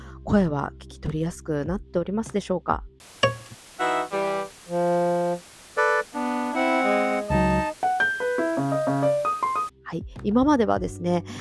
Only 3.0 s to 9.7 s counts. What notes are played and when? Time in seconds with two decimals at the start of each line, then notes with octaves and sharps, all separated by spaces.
3.23 C#5
3.79 E3 D#4 F#4 E5
4.12 E3 G3
4.66 F3
5.77 A4 B4 D5
6.15 B3 D4
6.55 C4 E4 F#5
6.84 G#3
7.30 C#2 F#3 D#4 A5
7.83 F#5
8.00 G6
8.20 B4
8.38 E4
8.57 C#3
8.72 D#5
8.87 C#3
9.03 D5
9.25 D#6
9.43 C6
9.56 D#6